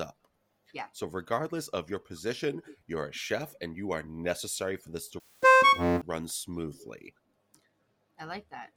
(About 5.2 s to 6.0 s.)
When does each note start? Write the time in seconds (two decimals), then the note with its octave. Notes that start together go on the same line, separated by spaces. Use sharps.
5.44 C5
5.63 C#6
5.77 F2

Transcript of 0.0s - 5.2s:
up. Yeah. So, regardless of your position, you're a chef and you are necessary for this to